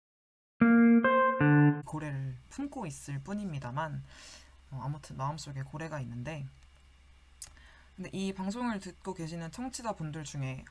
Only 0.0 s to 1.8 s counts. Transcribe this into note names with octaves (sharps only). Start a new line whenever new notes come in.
A#3
C5
D3